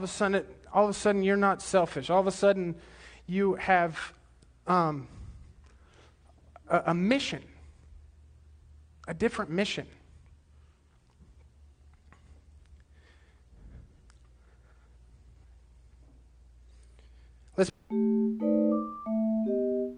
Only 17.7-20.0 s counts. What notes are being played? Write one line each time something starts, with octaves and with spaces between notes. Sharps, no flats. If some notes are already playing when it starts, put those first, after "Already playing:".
A3 G4
A3 D#4 B4 C5 D5
D6
A3 E5
B3 G4 D#5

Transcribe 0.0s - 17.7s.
of a sudden, all of a sudden, you're not selfish. All of a sudden, you have um, a, a mission, a different mission. Let's